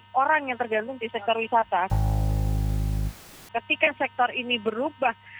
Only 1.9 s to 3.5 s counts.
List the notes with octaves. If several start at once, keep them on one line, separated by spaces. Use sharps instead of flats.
G#1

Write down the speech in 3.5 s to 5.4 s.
Ketika sektor ini berubah